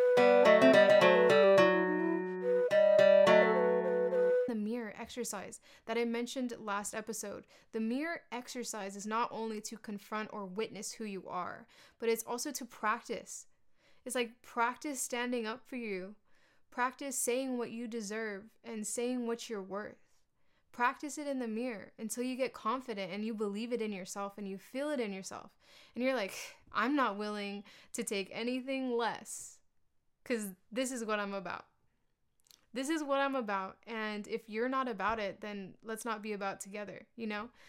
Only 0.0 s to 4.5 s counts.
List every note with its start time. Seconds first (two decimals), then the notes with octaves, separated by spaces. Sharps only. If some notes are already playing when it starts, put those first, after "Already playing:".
Already playing: B4
0.17 G3 B3
0.45 F#3 A3 D#5
0.60 C4 E5
0.73 G3 B3 D#5
0.87 G3 D#5
1.01 F#3 A3 C5
1.15 B4
1.29 G3 A4
1.43 G4
1.58 F#3 E4
1.72 E4
1.86 D#4
2.00 E4
2.42 B4
2.71 G3 D#5
2.99 G3
3.27 F#3 A3 D#5
3.43 A4
3.54 C5
3.59 B4
3.84 C5
3.88 B4
4.11 C5
4.15 B4